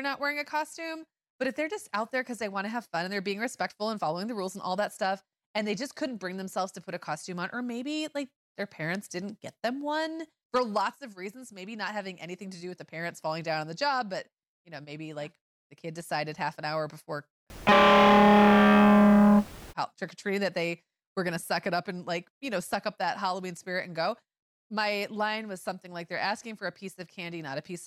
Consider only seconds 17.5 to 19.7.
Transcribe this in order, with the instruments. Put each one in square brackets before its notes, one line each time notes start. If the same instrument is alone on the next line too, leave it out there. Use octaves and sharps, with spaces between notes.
[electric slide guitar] G#3 D5